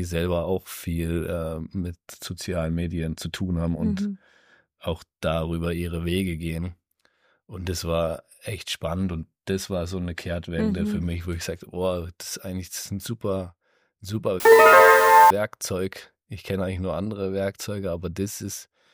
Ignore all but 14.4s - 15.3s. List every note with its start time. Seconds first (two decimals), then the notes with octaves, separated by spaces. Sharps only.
14.45 A4
14.52 B5
14.59 D#5
14.65 F5
14.72 C5